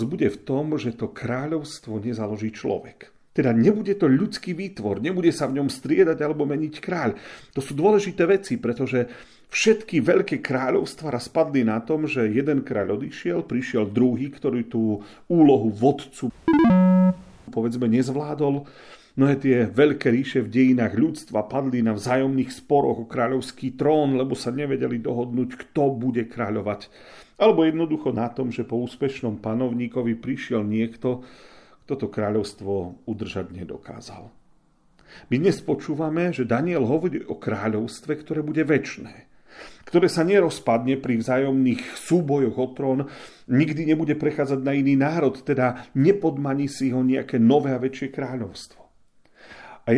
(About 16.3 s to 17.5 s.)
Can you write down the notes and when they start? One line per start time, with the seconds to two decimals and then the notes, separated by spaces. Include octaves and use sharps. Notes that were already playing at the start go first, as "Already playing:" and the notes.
16.48 E4
16.53 D4
16.59 E4
16.64 A#3
16.70 F#3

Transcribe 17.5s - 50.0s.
povedzme nezvládol. Mnohé tie veľké ríše v dejinách ľudstva padli na vzájomných sporoch o kráľovský trón, lebo sa nevedeli dohodnúť, kto bude kráľovať. Alebo jednoducho na tom, že po úspešnom panovníkovi prišiel niekto, kto to kráľovstvo udržať nedokázal. My dnes počúvame, že Daniel hovorí o kráľovstve, ktoré bude väčné, ktoré sa nerozpadne pri vzájomných súbojoch o trón, nikdy nebude prechádzať na iný národ, teda nepodmaní si ho nejaké nové a väčšie kráľovstvo. A